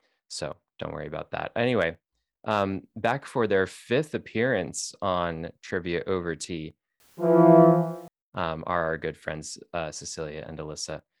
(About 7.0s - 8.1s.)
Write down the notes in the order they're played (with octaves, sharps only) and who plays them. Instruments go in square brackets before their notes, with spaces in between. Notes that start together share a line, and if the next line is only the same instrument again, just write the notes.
[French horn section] E3 F3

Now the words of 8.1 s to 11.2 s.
um, are our good friends uh, Cecilia and Alyssa.